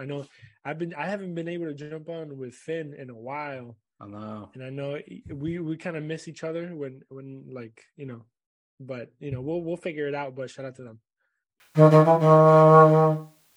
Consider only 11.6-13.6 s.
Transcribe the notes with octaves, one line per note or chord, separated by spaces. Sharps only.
D#3
D#3
E3
D#3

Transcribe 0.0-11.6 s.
know I've been I haven't been able to jump on with Finn in a while, I know and I know we we kind of miss each other when when like you know, but you know we'll we'll figure it out. But shout out to them.